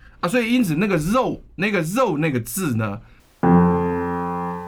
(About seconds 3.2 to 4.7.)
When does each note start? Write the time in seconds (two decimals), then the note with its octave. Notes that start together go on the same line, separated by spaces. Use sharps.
3.43 F2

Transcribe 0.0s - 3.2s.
啊，所以因此那个肉那个肉那个字呢。